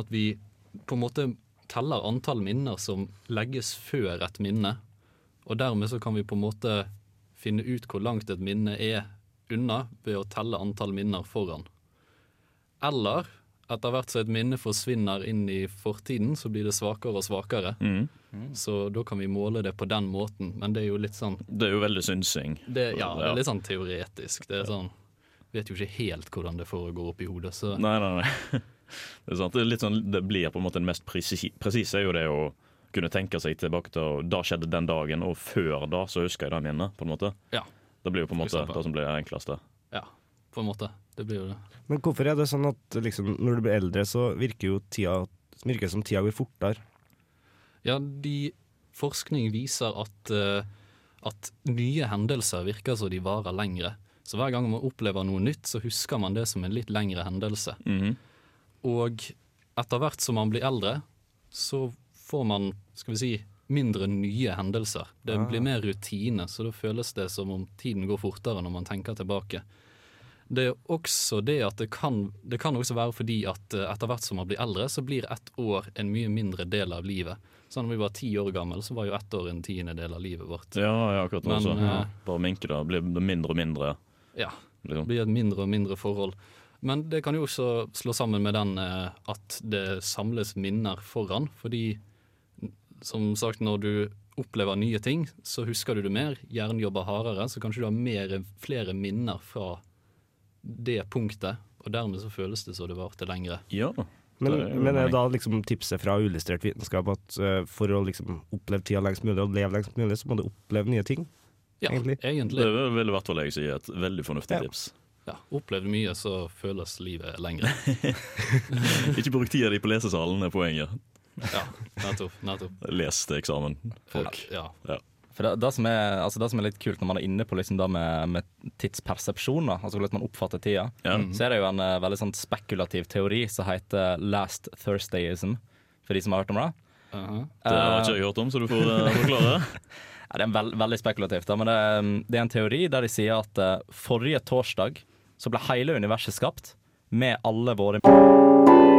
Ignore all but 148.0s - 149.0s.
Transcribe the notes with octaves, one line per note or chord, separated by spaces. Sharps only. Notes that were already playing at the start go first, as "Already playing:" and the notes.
C#3 G3
F4 B4 A5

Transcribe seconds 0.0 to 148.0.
at vi på en måte teller antall minner som legges før et minne, og dermed så kan vi på en måte finne ut hvor langt et minne er unna ved å telle antall minner foran. Eller etter hvert som et minne forsvinner inn i fortiden, så blir det svakere og svakere. Mm. Så da kan vi måle det på den måten, men det er jo litt sånn Det er jo veldig synsing. det, Ja, det er litt sånn teoretisk. Det er sånn Vet jo ikke helt hvordan det foregår oppi hodet, så Nei, nei, nei. Det er sant. Det, er litt sånn, det blir på en måte den mest presi- presise er jo det å kunne tenke seg tilbake til da skjedde den dagen, og før da så husker jeg det minnet. på en måte. Ja. Det blir jo på en måte det som blir det enkleste. ja, på en måte. Det blir jo det. Men hvorfor er det sånn at liksom, når du blir eldre, så virker jo tida virker som tida går fortere? Ja, de Forskning viser at, uh, at nye hendelser virker som de varer lengre. Så hver gang man opplever noe nytt, så husker man det som en litt lengre hendelse. Mhm. Og etter hvert som man blir eldre, så får man, skal vi si, mindre nye hendelser. Det Ah. blir mer rutine, så da føles det som om tiden går fortere når man tenker tilbake. Det er også det at det kan, det kan også være fordi at eh, etter hvert som man blir eldre, så blir ett år en mye mindre del av livet. Så når vi var ti år gammel, så var jo ett år en tiendedel av livet vårt. Ja, ja, akkurat Men, også. Ja. Bare minke det. Blir mindre og mindre. Ja, det blir et mindre og mindre forhold. Men det kan jo også slå sammen med den eh, at det samles minner foran. Fordi som sagt, når du opplever nye ting, så husker du det mer. Hjernen jobber hardere, så kanskje du har mer, flere minner fra det punktet. Og dermed så føles det som det varte lengre. Ja. Men, Det men er da liksom tipset fra illustrert vitenskap at eh, for å liksom oppleve tida lengst mulig og leve lengst mulig, så må du oppleve nye ting? Ja, Egentlig. egentlig. Det ville hvert fall jeg si er et veldig fornuftig Ja. tips. Ja, Opplevd mye, så føles livet lengre. Ikke bruk tida di på lesesalen, er poenget. Ja, nettopp. nettopp. Les til eksamen, folk. Ja, Ja. For det, det, som er, altså det som er litt kult når man er inne på liksom det med, med tidspersepsjon, da, altså hvordan man oppfatter tida, Ja. så er det jo en uh, veldig sånn spekulativ teori som heter last Thursdayism, for de som har hørt om det. Det har ikke jeg hørt om, så du får uh, forklare. Ja, det er veld, veldig spekulativt, da, men det, er- det er en teori der de sier at uh, forrige torsdag så ble hele universet skapt med alle våre